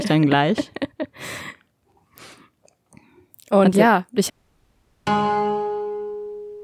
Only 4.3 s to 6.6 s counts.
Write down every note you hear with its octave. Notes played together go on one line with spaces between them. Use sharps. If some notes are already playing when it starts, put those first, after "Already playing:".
G#3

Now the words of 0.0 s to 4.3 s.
ich dann gleich. Und also, ja, ich